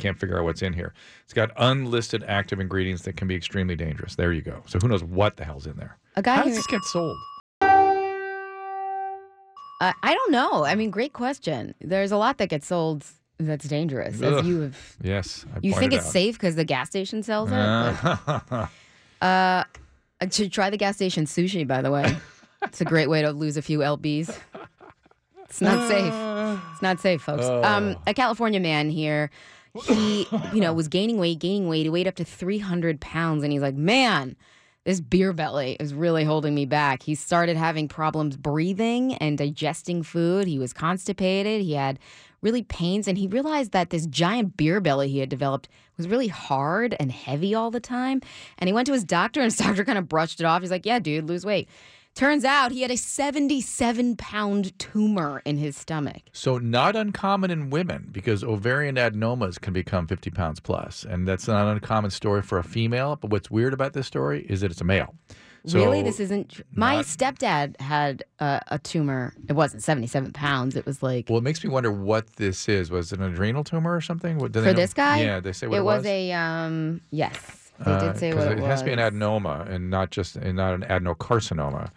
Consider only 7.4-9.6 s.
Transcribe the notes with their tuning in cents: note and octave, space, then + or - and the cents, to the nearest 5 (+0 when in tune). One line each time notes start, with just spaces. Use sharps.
G4 -25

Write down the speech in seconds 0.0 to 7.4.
can't figure out what's in here. It's got unlisted active ingredients that can be extremely dangerous. There you go. So who knows what the hell's in there? A guy How who- does this get sold?